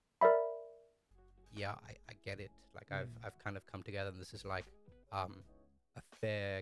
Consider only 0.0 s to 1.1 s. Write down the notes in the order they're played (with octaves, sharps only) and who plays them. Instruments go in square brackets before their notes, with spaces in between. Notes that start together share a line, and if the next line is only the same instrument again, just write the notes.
[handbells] A#4 D5 E5 B5